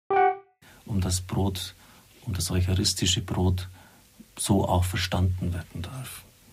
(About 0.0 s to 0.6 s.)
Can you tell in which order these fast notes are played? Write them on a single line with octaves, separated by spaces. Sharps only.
G4 G5 F#5